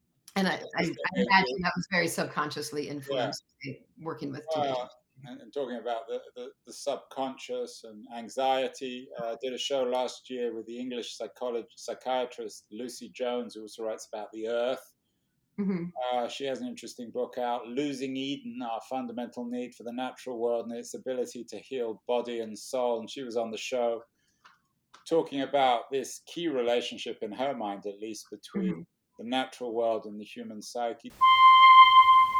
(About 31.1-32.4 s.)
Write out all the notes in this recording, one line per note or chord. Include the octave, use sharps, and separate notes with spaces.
C6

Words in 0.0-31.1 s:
And I, I, I, imagine that was very subconsciously influenced yeah. working with teenagers. Uh, and, and, talking about the, the, the, subconscious and anxiety, uh, I did a show last year with the English psychologist, psychiatrist Lucy Jones, who also writes about the earth. Mm-hmm. Uh, she has an interesting book out, Losing Eden, Our Fundamental Need for the Natural World and Its Ability to Heal Body and Soul. And she was on the show talking about this key relationship in her mind, at least, between mm-hmm the natural world and the human psyche.